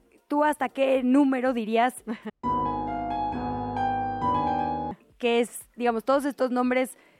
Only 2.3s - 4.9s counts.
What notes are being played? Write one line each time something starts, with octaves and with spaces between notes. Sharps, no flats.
G#1 G#2 D#3 B3 B5
G#5
F5
G#5
G#1 G#2 D#3 B3 G#5
G5
D#2 D#3 B3 D4 B5
G#5
G5
G#5